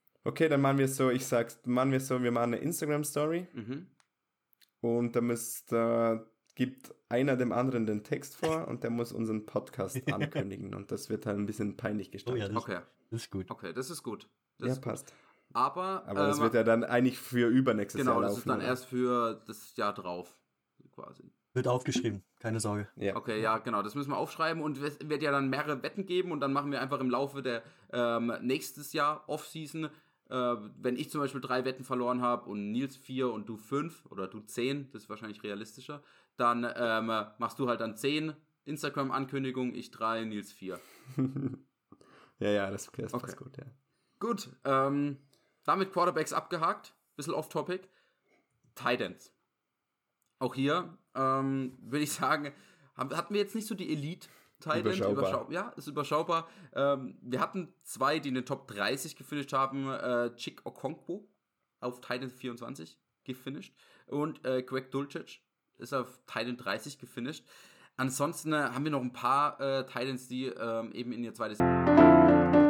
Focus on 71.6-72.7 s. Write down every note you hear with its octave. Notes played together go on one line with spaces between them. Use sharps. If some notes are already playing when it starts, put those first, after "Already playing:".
Already playing: F2 C3 F3
D4
F2 D3 F3 E4
D4
D4